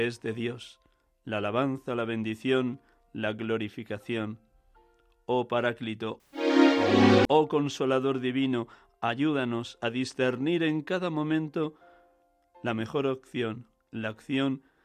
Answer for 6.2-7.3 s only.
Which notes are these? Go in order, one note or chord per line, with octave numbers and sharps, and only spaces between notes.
C#4 D#4 F4 A#4
G#2 B3 C#4 F#4 G4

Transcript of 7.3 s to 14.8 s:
oh Consolador Divino, ayúdanos a discernir en cada momento la mejor opción, la acción